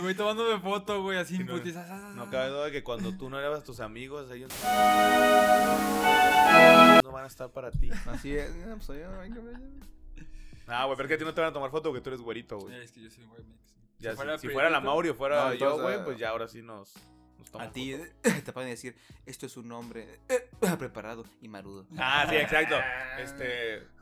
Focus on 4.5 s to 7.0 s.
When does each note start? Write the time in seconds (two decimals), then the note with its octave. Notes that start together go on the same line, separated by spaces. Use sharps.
4.63 G#3 B3 D#4 D#5 F#5
5.56 D#3 G#3 C#4
6.02 F#5 A5
6.48 E3 G#3 B3 E4 E5 G#5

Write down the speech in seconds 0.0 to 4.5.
güey tomándome foto, güey, así no. putizas. ah, No cabe duda que cuando tú no le hablas a tus amigos, ellos